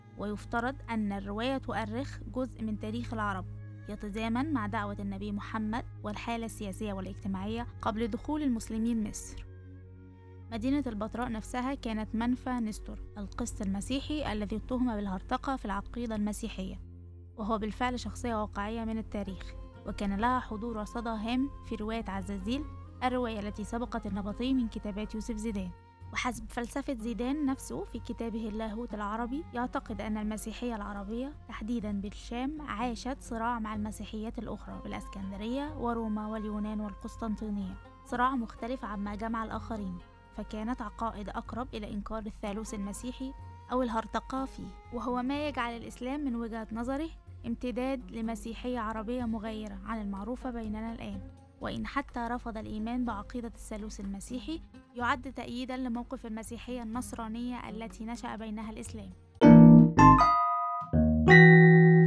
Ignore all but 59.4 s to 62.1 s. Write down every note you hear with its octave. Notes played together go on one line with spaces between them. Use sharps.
A1 E3 A#3 D4 E4 A#4
G1 C4 D#4 A5 C6
F5 B5 D#6
D#2
E3 F#4 G5 A#6 B6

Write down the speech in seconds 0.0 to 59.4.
ويفترض أن الرواية تؤرخ جزء من تاريخ العرب يتزامن مع دعوة النبي محمد والحالة السياسية والاجتماعية قبل دخول المسلمين مصر. مدينة البتراء نفسها كانت منفى نستور القس المسيحي الذي اتهم بالهرطقة في العقيدة المسيحية وهو بالفعل شخصية واقعية من التاريخ. وكان لها حضور وصدى هام في رواية عزازيل الرواية التي سبقت النبطي من كتابات يوسف زيدان. وحسب فلسفة زيدان نفسه في كتابه اللاهوت العربي يعتقد أن المسيحية العربية تحديدا بالشام عاشت صراع مع المسيحيات الأخرى بالأسكندرية وروما واليونان والقسطنطينية صراع مختلف عما جمع الآخرين فكانت عقائد أقرب إلى إنكار الثالوث المسيحي أو الهرطقة فيه. وهو ما يجعل الإسلام من وجهة نظره امتداد لمسيحية عربية مغيرة عن المعروفة بيننا الآن. وإن حتى رفض الإيمان بعقيدة الثالوث المسيحي يعد تأييدا لموقف المسيحية النصرانية التي نشأ بينها الإسلام.